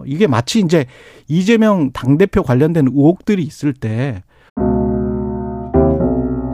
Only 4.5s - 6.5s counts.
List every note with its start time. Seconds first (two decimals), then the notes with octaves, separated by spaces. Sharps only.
4.57 C#2 B2
5.74 D#2 C3 E4 G4
6.00 B1 C3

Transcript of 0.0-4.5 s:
이게 마치 이제 이재명 당대표 관련된 의혹들이 있을 때